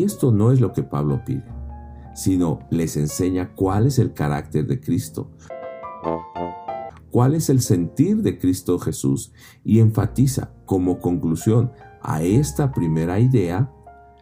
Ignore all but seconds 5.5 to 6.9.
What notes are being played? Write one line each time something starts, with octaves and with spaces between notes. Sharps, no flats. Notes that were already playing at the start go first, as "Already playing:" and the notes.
Already playing: C5 E5 F5
C5 E5
B5 D6
E2 A5 C6
F2 F5 A5
E5 G5